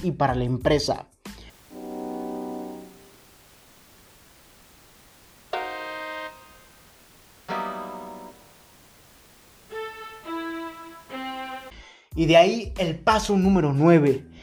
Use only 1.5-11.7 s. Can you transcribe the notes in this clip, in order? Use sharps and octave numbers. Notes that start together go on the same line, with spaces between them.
F#3 B3 C#4 D#4 G4
D#4 F#4 A#4 C5 F5
F#3 G3 A#3 B3 D#4 E4
A4
E4
C4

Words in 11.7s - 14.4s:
Y de ahí el paso número 9.